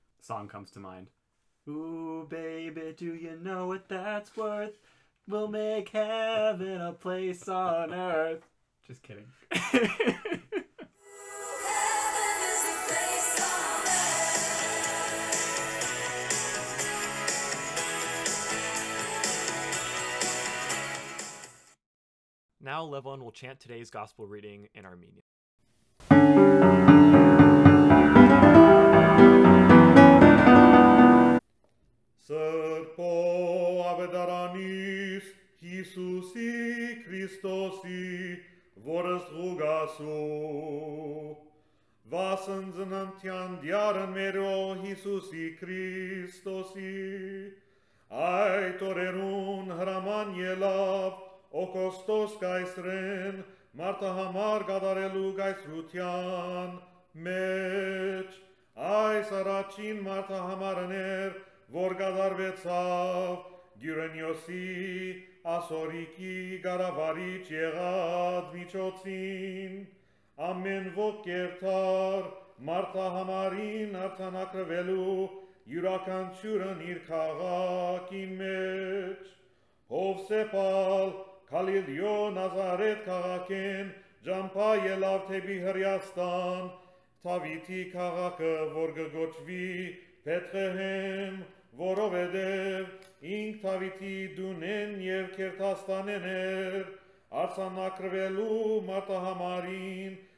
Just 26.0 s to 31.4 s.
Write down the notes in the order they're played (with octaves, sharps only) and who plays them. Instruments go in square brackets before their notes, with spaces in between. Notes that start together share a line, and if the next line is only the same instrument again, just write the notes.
[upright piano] D3 [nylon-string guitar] C#4
[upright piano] G3
F#2
D3
[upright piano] E1 [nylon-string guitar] C#4
[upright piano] D3
D3
D2
[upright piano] G2 [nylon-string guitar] B3
[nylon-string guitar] C#4
[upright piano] A1 [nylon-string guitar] D4
[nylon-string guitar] E4
[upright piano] G3
A1
[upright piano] G3 [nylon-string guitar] B3
[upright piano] F#2
[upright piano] E3 [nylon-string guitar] B3
[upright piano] E3 [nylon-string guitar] C#4
[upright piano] C#2 [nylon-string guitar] D4
[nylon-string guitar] D4
[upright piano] B3
[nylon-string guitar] D4
[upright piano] B3
B3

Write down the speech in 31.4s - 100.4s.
Սրբո ավետարանիս Հիսուսի Քրիստոսի որս ղուգասու Վասն ծննդյան դյարն մերո Հիսուսի Քրիստոսի Այդ օրերուն հրաման ելավ Օկոստոս կայսրեն Մարտահամար գադարելու գայսրության Մեջ Այս առաջին մարտահամարներ որ գադարվեցավ Գյուրենյոսի ասորիկի գարավարիչ եղած միջոցին ամեն ոք կերտար մարտահամարին արտանակրվելու յուրաքանչյուրն իր քաղաքի մեջ Հովսեփալ Քալիլյո Նազարեթ քաղաքեն ջամփա ելավ թեպի Հրյաստան Թավիթի քաղաքը որ գոչվի Փեթղեհեմ որովհետև ինք Թավիթի դունեն եւ Քերթաստանեն էր արցանակրվելու մարտահամարին